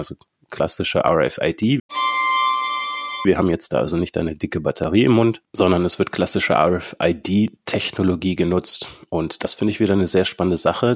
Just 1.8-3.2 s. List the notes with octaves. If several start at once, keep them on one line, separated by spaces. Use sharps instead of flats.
C6 D6